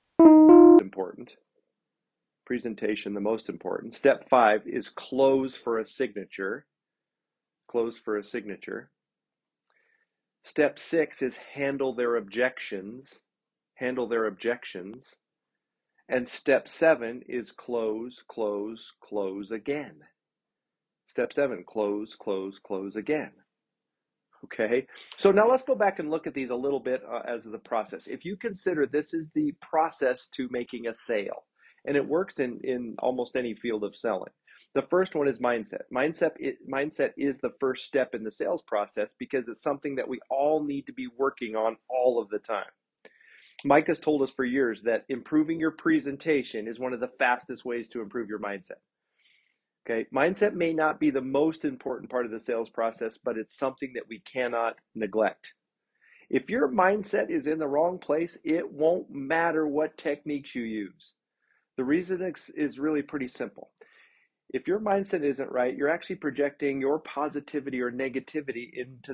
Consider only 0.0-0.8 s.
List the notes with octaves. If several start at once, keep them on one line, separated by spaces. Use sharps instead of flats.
E4
D#4
F4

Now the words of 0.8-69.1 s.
important. Presentation, the most important. Step five is close for a signature. Close for a signature. Step six is handle their objections. Handle their objections. And step seven is close, close, close again. Step seven, close, close, close again. Okay, so now let's go back and look at these a little bit uh, as the process. If you consider this is the process to making a sale, and it works in, in almost any field of selling. The first one is mindset. Mindset it, mindset is the first step in the sales process because it's something that we all need to be working on all of the time. Mike has told us for years that improving your presentation is one of the fastest ways to improve your mindset. Okay, mindset may not be the most important part of the sales process, but it's something that we cannot neglect. If your mindset is in the wrong place, it won't matter what techniques you use. The reason is really pretty simple. If your mindset isn't right, you're actually projecting your positivity or negativity into